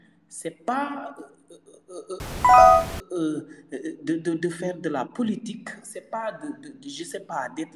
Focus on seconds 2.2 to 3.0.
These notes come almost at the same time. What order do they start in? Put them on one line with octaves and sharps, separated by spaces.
B5 F#5 D#6 E5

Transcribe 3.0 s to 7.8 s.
de, de, de, faire de la politique, c'est pas de, de, je sais pas, d'être